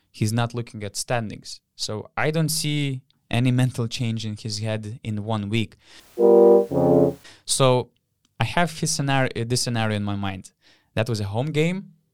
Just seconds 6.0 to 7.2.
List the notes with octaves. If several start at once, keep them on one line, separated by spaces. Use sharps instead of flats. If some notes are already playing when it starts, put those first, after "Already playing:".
G3 B3 F4 A#4
F2 C#3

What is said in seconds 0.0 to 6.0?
he's not looking at standings. So I don't see any mental change in his head in one week.